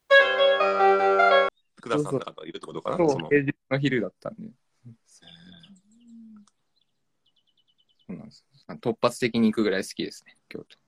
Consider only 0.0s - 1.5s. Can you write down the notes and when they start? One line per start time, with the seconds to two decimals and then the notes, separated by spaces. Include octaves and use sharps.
0.10 C#5
0.19 G2 C5
0.39 C#5
0.59 G3 D#5
0.79 G4
0.98 G2 G4
1.19 F5
1.31 C#5